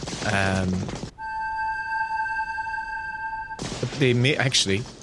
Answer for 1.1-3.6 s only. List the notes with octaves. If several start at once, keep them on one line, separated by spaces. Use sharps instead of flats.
A5 G6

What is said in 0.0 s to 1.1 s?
Um